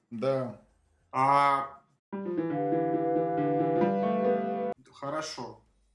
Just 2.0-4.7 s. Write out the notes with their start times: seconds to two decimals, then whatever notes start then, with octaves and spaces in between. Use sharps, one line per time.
2.12 G3
2.25 F3
2.38 E3
2.50 D3 G4 B4 F5
2.72 E3
2.94 E3
3.16 E3
3.37 D3
3.59 E3
3.76 F3
3.81 G3
4.03 A3
4.24 B3